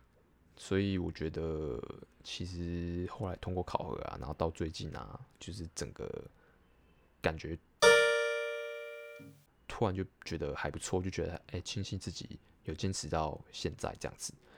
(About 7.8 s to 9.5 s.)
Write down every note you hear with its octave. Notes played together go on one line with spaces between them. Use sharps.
A#4 D5